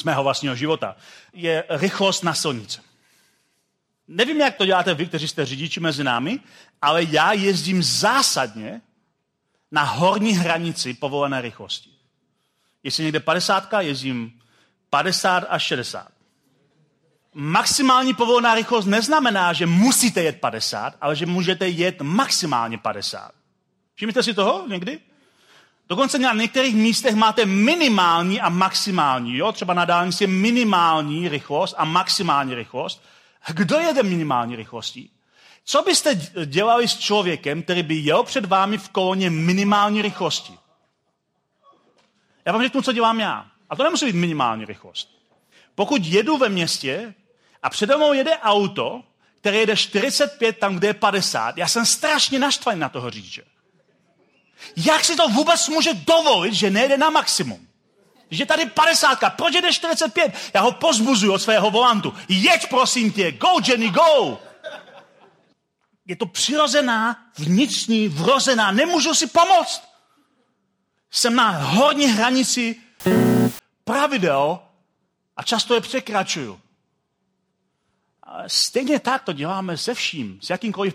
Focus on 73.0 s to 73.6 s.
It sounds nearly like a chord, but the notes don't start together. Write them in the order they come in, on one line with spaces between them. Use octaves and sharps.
F#3 A3 B2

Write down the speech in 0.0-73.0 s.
mého vlastního života, je rychlost na silnici. Nevím, jak to děláte vy, kteří jste řidiči mezi námi, ale já jezdím zásadně na horní hranici povolené rychlosti. Jestli někde 50, jezdím 50 až 60. Maximální povolená rychlost neznamená, že musíte jet 50, ale že můžete jet maximálně 50. Všimněte si toho někdy? Dokonce na některých místech máte minimální a maximální. Jo? Třeba na dálnici je minimální rychlost a maximální rychlost. Kdo jede minimální rychlostí? Co byste dělali s člověkem, který by jel před vámi v koloně minimální rychlosti? Já vám řeknu, co dělám já. A to nemusí být minimální rychlost. Pokud jedu ve městě a přede mnou jede auto, které jede 45 tam, kde je 50, já jsem strašně naštvaný na toho řidiče. Jak si to vůbec může dovolit, že nejde na maximum? Že tady 50, proč jde 45? Já ho pozbuzuju od svého volantu. Jeď prosím tě, go Jenny, go! Je to přirozená, vnitřní, vrozená, nemůžu si pomoct. Jsem na horní hranici